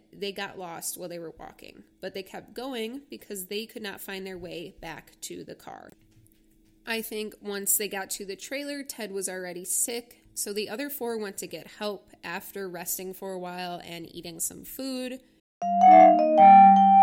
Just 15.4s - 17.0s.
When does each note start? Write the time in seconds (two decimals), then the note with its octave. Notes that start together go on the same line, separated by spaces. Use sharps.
15.62 G3 F5
15.81 F#5
15.87 D#4 E5
16.00 F5
16.13 A#3
16.19 D#5
16.38 G3 G5
16.64 G3
16.76 G5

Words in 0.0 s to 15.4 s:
they got lost while they were walking. But they kept going because they could not find their way back to the car. I think once they got to the trailer, Ted was already sick, so the other four went to get help after resting for a while and eating some food